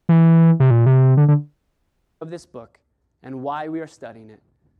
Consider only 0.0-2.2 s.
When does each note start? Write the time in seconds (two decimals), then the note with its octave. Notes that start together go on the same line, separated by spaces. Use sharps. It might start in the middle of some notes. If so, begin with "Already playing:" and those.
0.09 E3
0.60 C3
0.71 A#2
0.86 C3
1.17 D3
1.28 D3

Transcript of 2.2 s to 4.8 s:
of this book and why we are studying it,